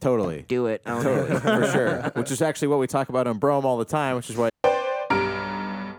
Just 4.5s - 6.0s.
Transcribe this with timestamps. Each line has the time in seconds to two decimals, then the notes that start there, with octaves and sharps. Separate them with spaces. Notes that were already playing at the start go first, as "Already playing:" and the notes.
4.64 B4 C5 D5 G5
5.10 B1 G2 G3 A#5 F6 D7